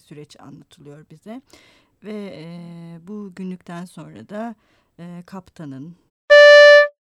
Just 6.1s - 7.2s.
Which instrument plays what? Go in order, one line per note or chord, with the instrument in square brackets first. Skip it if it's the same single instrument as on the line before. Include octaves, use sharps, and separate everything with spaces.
[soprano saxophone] D5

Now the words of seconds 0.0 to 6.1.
süreç anlatılıyor bize. Ve e, bu günlükten sonra da e, kaptanın,